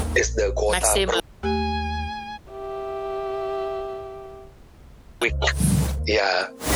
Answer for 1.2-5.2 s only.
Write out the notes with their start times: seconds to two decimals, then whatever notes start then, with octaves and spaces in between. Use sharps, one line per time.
1.43 D#2 A3 G4 G#5
2.51 G4 E5